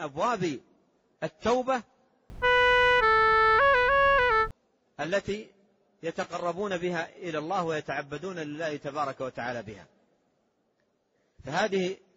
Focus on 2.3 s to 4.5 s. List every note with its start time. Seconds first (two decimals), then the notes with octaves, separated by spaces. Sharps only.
2.43 B4
3.02 A4
3.59 C#5
3.74 B4
3.89 C#5
4.18 B4
4.30 A4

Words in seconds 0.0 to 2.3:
أبواب التوبة